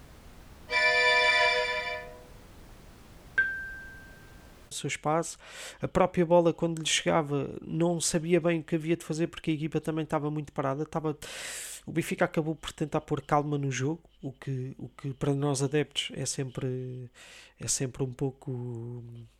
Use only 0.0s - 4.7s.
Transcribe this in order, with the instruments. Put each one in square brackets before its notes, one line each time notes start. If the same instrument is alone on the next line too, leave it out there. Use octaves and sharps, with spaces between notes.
[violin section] B4 D#5 F5 B5 A6 D7
[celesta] G6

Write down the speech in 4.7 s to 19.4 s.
seu espaço. A própria bola, quando lhe chegava, não sabia bem o que havia de fazer porque a equipa também estava muito parada. Estava... O Benfica acabou por tentar pôr calma no jogo, o que, o que para nós adeptos é sempre, é sempre um pouco